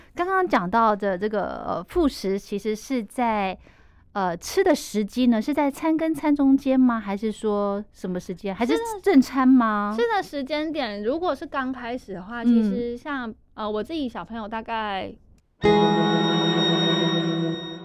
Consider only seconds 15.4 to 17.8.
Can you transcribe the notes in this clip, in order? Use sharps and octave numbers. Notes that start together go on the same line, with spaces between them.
E3 F3 G3 G#3 F#4 G#4 A#6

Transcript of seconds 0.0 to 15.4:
刚刚讲到的这个呃副食，其实是在呃吃的时机呢，是在餐跟餐中间吗？还是说什么时间？还是正餐吗？吃的时间点，如果是刚开始的话，其实像呃我自己小朋友大概。